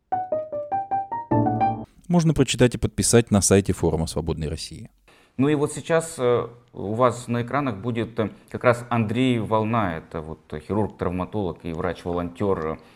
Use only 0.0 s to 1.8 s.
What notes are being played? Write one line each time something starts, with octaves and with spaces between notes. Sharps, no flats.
F#5
D#5
D5
G5
G5
A#5
A#1 A2 A3 D4 A5
F#5
G5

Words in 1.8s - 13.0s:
можно прочитать и подписать на сайте форума «Свободной России». Ну и вот сейчас э, у вас на экранах будет э, как раз Андрей Волна, это вот хирург-травматолог и врач-волонтер,